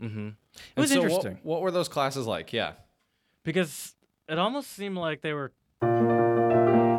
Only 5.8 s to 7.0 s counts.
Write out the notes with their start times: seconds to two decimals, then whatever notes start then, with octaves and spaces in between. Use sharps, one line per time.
5.81 A#2 D5
6.00 A#3
6.09 D5
6.18 A#2
6.36 A#3 D5
6.50 A#2 E5
6.67 G4
6.73 A#3 A#4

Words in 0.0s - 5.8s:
Mm-hmm. It was so what- interesting What, were those classes like? Yeah. because it almost seemed like they were